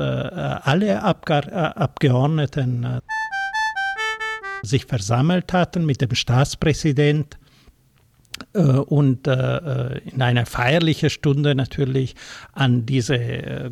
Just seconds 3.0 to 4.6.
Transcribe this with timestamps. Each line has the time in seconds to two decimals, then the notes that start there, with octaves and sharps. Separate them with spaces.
3.10 A5
3.32 G5
3.54 A5
3.76 G5
3.97 A4
4.20 A4
4.43 G4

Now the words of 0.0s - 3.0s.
alle Abgeordneten